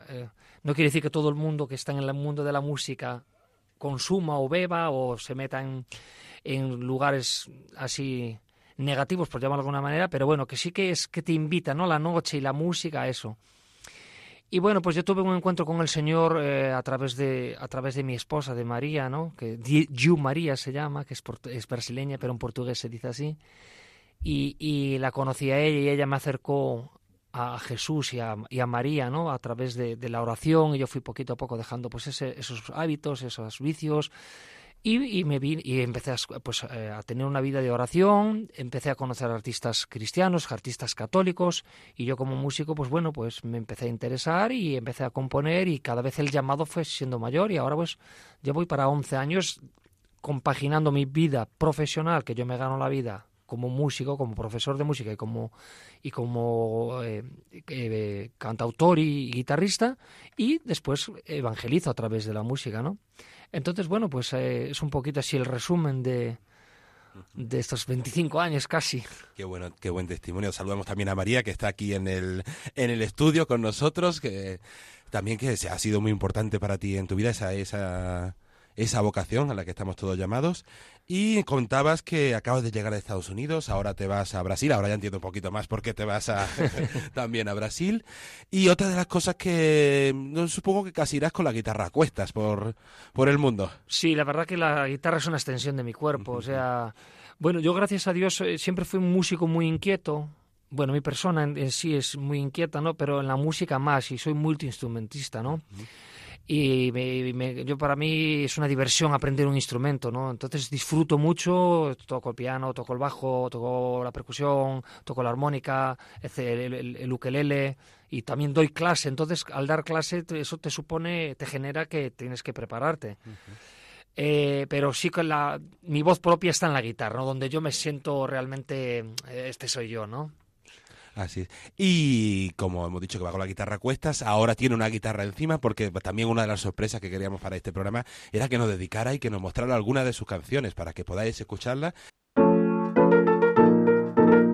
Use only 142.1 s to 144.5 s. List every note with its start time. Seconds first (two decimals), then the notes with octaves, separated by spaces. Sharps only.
142.36 F3 A3 C#4
142.96 F3 A3 C#4 B4
143.11 A#4
143.27 A4
143.42 A#4
143.56 A#2 F3 A#3 D#4 A4
143.87 A#4
144.17 A#2 F3 A#3 D#4 A4
144.27 A4
144.32 A#4